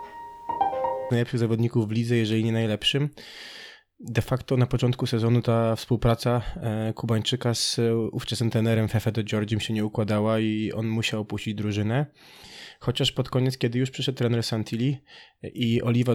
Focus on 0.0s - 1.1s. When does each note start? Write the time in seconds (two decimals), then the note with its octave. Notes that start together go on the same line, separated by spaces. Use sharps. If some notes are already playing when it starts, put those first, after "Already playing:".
Already playing: A#5
0.49 A#5
0.61 G5
0.72 C5
0.84 A#5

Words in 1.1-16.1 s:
najlepszych zawodników w lidze, jeżeli nie najlepszym. De facto na początku sezonu ta współpraca e, Kubańczyka z e, ówczesnym trenerem Fefe do Georgiem się nie układała i on musiał opuścić drużynę. Chociaż pod koniec, kiedy już przyszedł trener Santilli i Oliwa